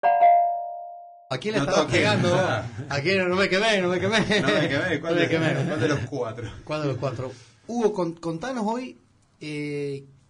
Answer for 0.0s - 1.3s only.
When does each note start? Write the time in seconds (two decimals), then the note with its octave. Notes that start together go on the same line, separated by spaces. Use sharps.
0.03 D5 F5 F#5 A#5 B5
0.20 D#5 F5 A#5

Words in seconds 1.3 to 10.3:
¿A quién le No estaba pegando? ¿A quién? No me quemé, no me quemé. No me quemé, ¿cuál No me quemé. cuál de los cuatro? ¿Cuál de los cuatro? Hugo, con- contanos hoy eh,